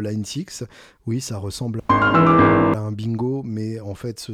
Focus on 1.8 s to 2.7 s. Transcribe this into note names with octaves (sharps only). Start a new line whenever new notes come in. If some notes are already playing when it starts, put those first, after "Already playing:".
G#1 C6
F6
E3 E6
D6
G#1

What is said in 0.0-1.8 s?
Line 6. Oui, ça ressemble